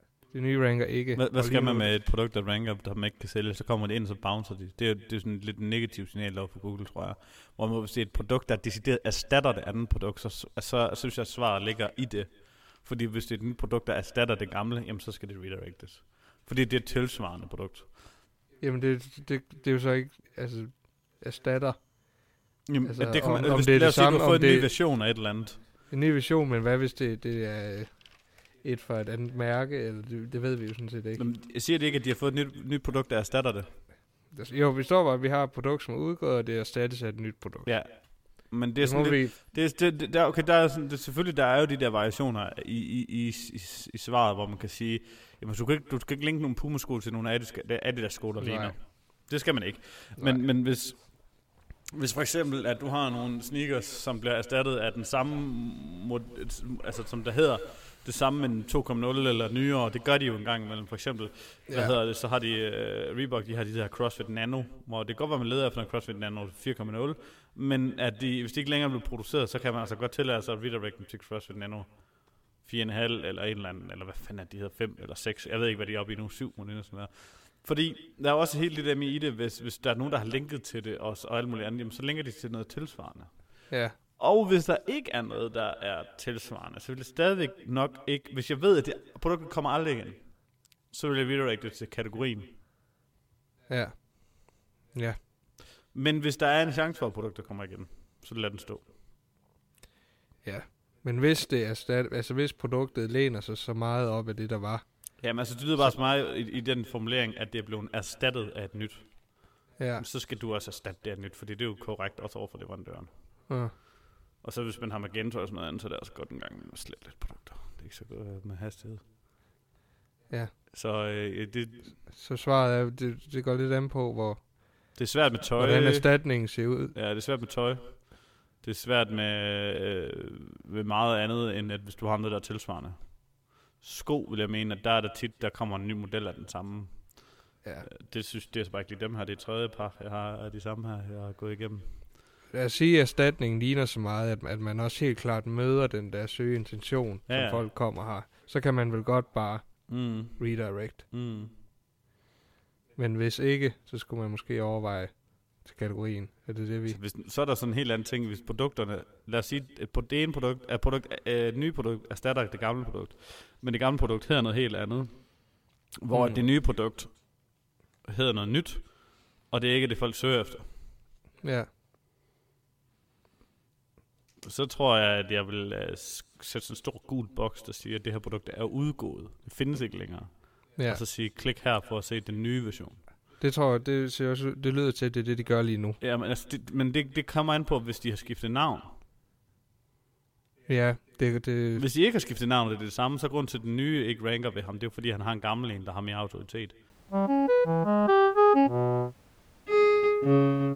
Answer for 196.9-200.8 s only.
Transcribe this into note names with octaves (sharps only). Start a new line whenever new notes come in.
G3
C#4
B4
E3
G#3
G4
G#4
C#4
B2
G#4
C#3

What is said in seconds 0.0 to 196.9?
Det nye ranker ikke. Hvad, hvad skal man med et produkt, der ranker, der man ikke kan sælge? Så kommer det ind, så bouncer de. Det er, det er sådan lidt en negativ signal over for Google, tror jeg. Hvor man, hvis det er et produkt, der decideret erstatter det andet produkt, så, så, så synes jeg, at svaret ligger i det. Fordi hvis det er et nyt produkt, der erstatter det gamle, jamen så skal det redirectes. Fordi det er et tilsvarende produkt. Jamen, det, det, det er jo så ikke, altså, erstatter Jamen, Altså, det kan man, om- om hvis, det er det os sige, samme, du har fået en ny version af et eller andet. en ny version, men hvad hvis det, det er et fra et andet mærke, eller det, det ved vi jo sådan set ikke. Men jeg siger det ikke, at de har fået et nyt, nyt produkt, der erstatter det. Jo, vi står bare, at vi har et produkt, som er udgået, og det erstattes af et nyt produkt. Ja. Men det er sådan lidt, Det, det, det, der, okay, der er sådan, det, selvfølgelig der er jo de der variationer i, i, i, i, i svaret, hvor man kan sige, jamen du, kan ikke, du skal ikke linke nogle Puma-sko til nogle Adidas- Adidas-sko, der ligner. Det skal man ikke. Nej. Men, men hvis, hvis for eksempel, at du har nogle sneakers, som bliver erstattet af den samme, mod, altså som der hedder, det samme med en 2.0 eller nyere, det gør de jo en gang imellem. For eksempel, hvad Ja. hedder det, så har de, uh, Reebok, de har de der CrossFit Nano, hvor det kan godt være, man leder efter en CrossFit Nano 4.0, men at de, hvis de ikke længere bliver produceret, så kan man altså godt tillade sig at redirect dem til CrossFit Nano 4,5 eller en eller anden, eller hvad fanden er de hedder, 5 eller 6, jeg ved ikke, hvad de er oppe i nu, 7 må det næsten være. Fordi der er også helt der med i det, hvis, hvis der er nogen, der har linket til det og, og alt muligt andet, jamen, så linker de til noget tilsvarende. ja, Og hvis der ikke er noget, der er tilsvarende, så vil det stadigvæk nok ikke, hvis jeg ved, at det, produktet kommer aldrig igen, så vil jeg redirect det til kategorien. ja, ja, Men hvis der er en chance for, at produktet kommer igen, så lad den stå. ja. Men hvis det er stat, altså hvis produktet læner sig så meget op af det, der var, Jamen altså, det lyder bare så meget i, i den formulering, at det er blevet erstattet af et nyt. ja, Så skal du også erstatte det af et nyt, fordi det er jo korrekt også over for leverandøren. uh, Og så hvis man har Magento og sådan noget andet, så er det også godt en gang med at slette lidt produkter. Det er ikke så godt øh, med hastighed. ja. Så øh, det, Så svaret er, det, det går lidt an på, hvor, det er svært med tøj. hvordan erstatningen ser ud. Ja, det er svært med tøj. Det er svært med, øh, med meget andet, end at hvis du har noget, der er tilsvarende. Sko, vil jeg mene, at der er der tit, der kommer en ny model af den samme. Ja. Det synes det er bare ikke lige dem her. Det er tredje par, jeg har af de samme her, jeg har gået igennem. Lad os sige, at erstatningen ligner så meget, at, at man også helt klart møder den der søgeintention, Ja, som folk kommer her. Så kan man vel godt bare Mm. redirect. Mm. Men hvis ikke, så skulle man måske overveje til kategorien. Er det det, vi... Så, hvis, så er der sådan en helt anden ting, hvis produkterne, lad os sige, at på det ene produkt, er produkt, øh, nye produkt erstatter det gamle produkt, men det gamle produkt hedder noget helt andet, hvor mm. det nye produkt hedder noget nyt, og det er ikke det, folk søger efter. Ja. Så tror jeg, at jeg vil uh, sætte sådan en stor gul boks, der siger, at det her produkt er udgået. Det findes ikke længere. Ja. Og så sige, klik her for at se den nye version. Det tror jeg, det, ser også, det lyder til, at det er det, de gør lige nu. Ja, men, altså, det, men det, det kommer an på, hvis de har skiftet navn. Ja, det, det, Hvis de ikke har skiftet navn, og det er det samme, så grund til, at den nye ikke ranker ved ham. Det er jo fordi, han har en gammel en, der har mere autoritet.